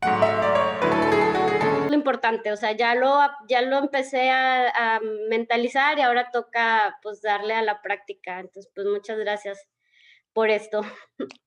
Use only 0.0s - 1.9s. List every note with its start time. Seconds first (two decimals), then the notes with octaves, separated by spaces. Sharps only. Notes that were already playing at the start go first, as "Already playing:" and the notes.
0.02 G#2 F#3 A3 F#5
0.22 E5
0.42 D5
0.55 C#5
0.82 D3 F#3 A3 E4 B4
0.92 A4
1.02 A4
1.12 G#4
1.21 A4
1.35 F#4
1.48 G#4
1.61 D3 G#3 C#4 A4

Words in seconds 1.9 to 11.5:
lo importante, o sea, ya lo, ya lo empecé a, a mentalizar y ahora toca pues darle a la práctica. Entonces, pues muchas gracias por esto.